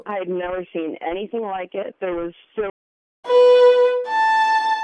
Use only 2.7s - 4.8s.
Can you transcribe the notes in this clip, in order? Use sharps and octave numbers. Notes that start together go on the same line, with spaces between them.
B4
A5